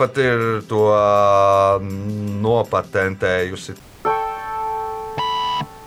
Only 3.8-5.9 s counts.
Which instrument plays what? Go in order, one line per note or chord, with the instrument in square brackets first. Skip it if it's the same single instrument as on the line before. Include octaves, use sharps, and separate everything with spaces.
[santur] A4 G5 C#6
[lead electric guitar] D2 B5